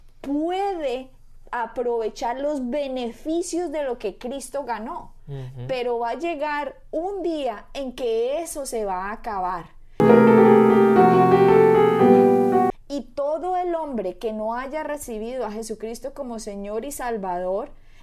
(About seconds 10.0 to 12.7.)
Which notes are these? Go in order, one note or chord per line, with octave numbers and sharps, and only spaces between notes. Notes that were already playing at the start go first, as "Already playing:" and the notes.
Already playing: C3 E3 A3 G#4
A#4
A4
G4
G#4
G4
C3 F3 A#3 F#4
F#4
G4
A4
G#4
A#2 G3 B3 G4
F#4